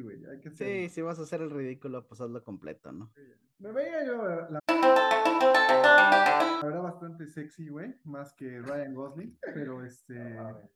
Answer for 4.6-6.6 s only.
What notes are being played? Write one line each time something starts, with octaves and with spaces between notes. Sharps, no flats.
E4
C4
A4
A3
E4
C4
A4
C3
D4
G3
G4
D3
E4